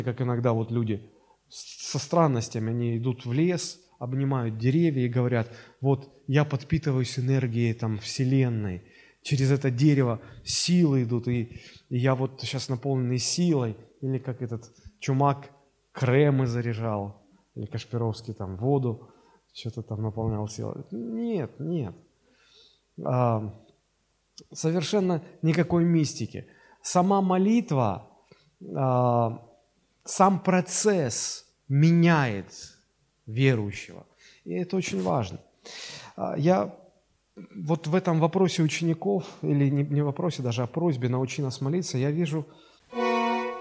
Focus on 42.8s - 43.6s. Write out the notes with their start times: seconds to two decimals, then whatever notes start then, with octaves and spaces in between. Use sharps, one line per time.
42.95 A#3 F#4 B4